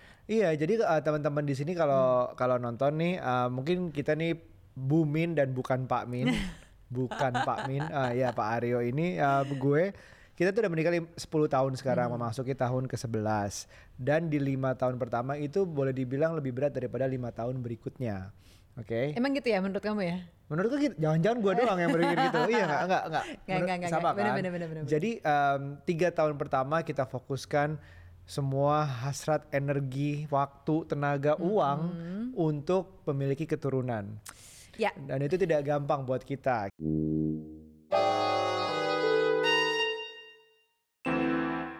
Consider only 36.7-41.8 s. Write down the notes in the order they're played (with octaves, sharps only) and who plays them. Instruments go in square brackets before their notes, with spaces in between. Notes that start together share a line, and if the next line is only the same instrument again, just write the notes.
[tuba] D#2
[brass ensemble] G#2 F#3 [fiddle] G#4 [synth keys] D5 E5 G5
[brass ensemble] D#3 G4 B4
[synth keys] A4
[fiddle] A#5
[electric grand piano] D2 E3 C4 E7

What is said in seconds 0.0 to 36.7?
Iya, jadi uh, teman-teman di sini kalau Hmm. kalau nonton nih uh, mungkin kita nih Bumin dan bukan Pak Min, bukan Pak Min, uh, ya Pak Aryo ini uh, gue kita tuh udah menikah lim- 10 tahun sekarang Hmm. memasuki tahun ke-11 dan di lima tahun pertama itu boleh dibilang lebih berat daripada lima tahun berikutnya. Oke. Emang gitu ya menurut kamu ya? Menurutku gitu, jangan-jangan gue doang yang berpikir gitu. iya nggak, enggak, enggak. Nggak, nggak, nggak, sama kan? bener, bener, bener, bener. Jadi tiga tahun pertama kita fokuskan semua hasrat energi, waktu, tenaga, uang untuk memiliki keturunan. Ya. Dan itu tidak gampang buat kita.